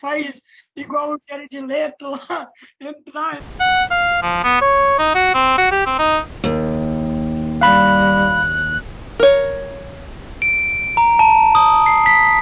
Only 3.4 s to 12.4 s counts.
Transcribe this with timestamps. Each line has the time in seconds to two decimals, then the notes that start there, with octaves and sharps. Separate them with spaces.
3.60 F#5
3.91 F5
4.22 F3
4.44 B3
4.62 C#5
4.99 D#4
5.15 F#4
5.35 C4
5.58 F#4
5.71 G4
5.86 C4
5.99 D#4
6.44 D#2
7.61 G3 F5 B5 F#6
9.19 A#4 C#5
10.42 D7
10.97 A#5
11.19 A5
11.55 D#6
11.86 C7
12.06 B6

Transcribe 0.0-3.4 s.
faz igual o Jared Leto lá, entrar,